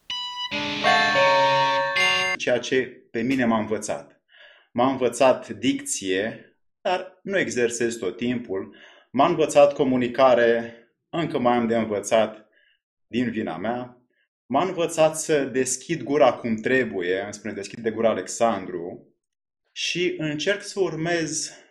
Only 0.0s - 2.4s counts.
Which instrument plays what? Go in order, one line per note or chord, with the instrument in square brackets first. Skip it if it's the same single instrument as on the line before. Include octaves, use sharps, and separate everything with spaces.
[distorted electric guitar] B5
[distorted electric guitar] D3 G#3 [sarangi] D4
[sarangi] A4 [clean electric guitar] D#5 F5 F#5 [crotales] C#6 G6 A6
[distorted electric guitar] C#3 [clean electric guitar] C#5 [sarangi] A#5
[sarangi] F#3 [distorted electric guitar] D4 G#4 [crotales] C7 F7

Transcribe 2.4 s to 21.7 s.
ceea ce pe mine m-a învățat. M-a învățat dicție, dar nu exersez tot timpul. M-a învățat comunicare, încă mai am de învățat din vina mea. M-a învățat să deschid gura cum trebuie, îmi spune deschid de gura Alexandru, și încerc să urmez